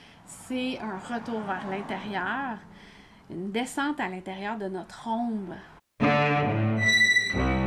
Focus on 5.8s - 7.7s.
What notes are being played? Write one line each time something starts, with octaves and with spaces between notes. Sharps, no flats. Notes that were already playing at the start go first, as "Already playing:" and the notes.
D3
A2
B6
C2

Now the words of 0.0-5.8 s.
c'est un retour vers l'intérieur, une descente à l'intérieur de notre ombre